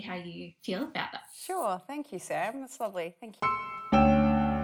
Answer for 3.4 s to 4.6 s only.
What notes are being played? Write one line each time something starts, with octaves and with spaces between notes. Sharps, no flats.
C6 E6 C#7
D2 C#4 G5 E6 E7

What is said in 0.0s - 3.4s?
how you feel about that. Sure. Thank you, Sam. That's lovely. Thank